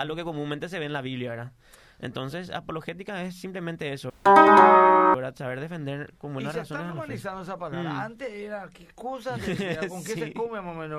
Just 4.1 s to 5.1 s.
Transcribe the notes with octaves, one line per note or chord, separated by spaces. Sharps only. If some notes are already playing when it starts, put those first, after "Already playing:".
G3
D#4
G#3
F#3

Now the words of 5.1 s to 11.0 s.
¿verdad? Saber defender con buenas razones. Y se está normalizando esa palabra. Mm. Antes era, ¿qué cosas ¿Con qué se come más o menos,